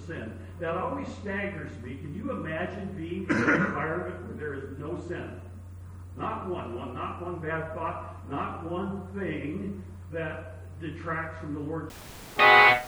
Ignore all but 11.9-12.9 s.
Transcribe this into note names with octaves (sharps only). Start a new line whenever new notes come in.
B3 C4 F#4 G#4 D#5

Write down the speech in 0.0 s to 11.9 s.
sin. That always staggers me. Can you imagine being in an environment where there is no sin? Not one, one, not one bad thought, not one thing that detracts from the Lord